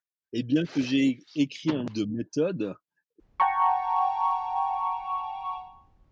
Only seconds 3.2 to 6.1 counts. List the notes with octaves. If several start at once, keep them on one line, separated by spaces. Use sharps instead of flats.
F#5 G5 A5 A#5 C#6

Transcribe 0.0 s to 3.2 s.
et bien que j'ai écrit un de méthode,